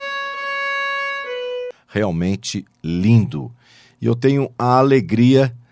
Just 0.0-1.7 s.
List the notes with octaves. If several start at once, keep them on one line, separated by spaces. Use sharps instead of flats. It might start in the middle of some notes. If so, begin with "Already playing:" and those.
Already playing: C#5
C#5
B4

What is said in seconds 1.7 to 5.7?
realmente lindo. E eu tenho a alegria